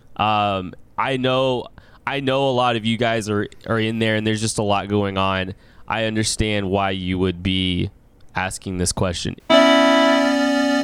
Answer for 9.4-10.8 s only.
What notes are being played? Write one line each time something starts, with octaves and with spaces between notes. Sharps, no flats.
B3 C#4 E4 D5